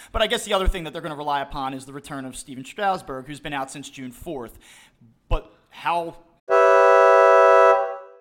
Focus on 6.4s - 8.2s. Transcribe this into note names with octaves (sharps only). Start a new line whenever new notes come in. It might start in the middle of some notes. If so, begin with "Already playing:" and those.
G4 B4 C#5 E5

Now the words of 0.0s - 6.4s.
But I guess the other thing that they're going to rely upon is the return of Stephen Strasburg, who's been out since June 4th. But how